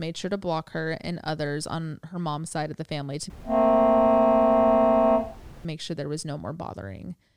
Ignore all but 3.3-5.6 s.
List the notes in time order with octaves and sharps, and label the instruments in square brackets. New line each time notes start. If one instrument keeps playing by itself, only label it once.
[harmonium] A3 A#3 C4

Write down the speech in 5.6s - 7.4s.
make sure there was no more bothering.